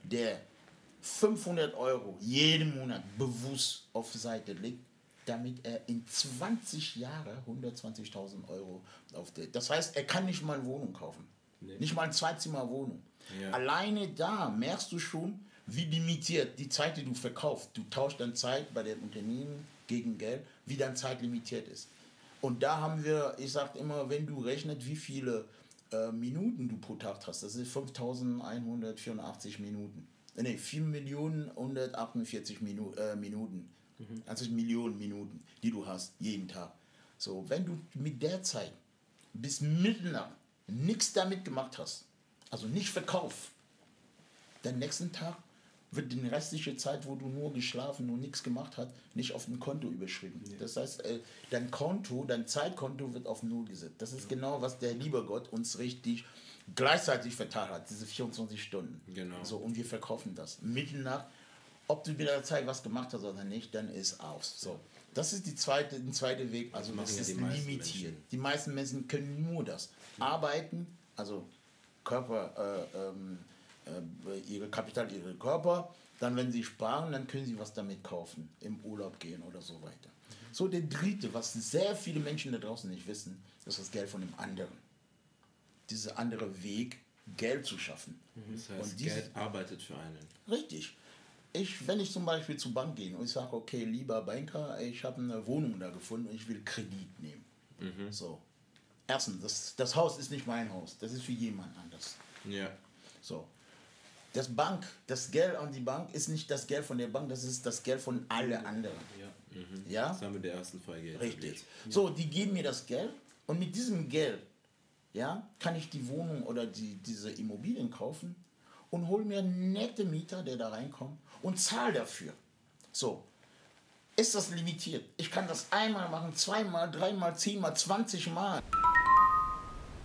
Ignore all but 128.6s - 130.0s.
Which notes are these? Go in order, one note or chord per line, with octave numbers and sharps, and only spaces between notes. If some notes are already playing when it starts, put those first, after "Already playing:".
E6
B5
A#6
C6
D#6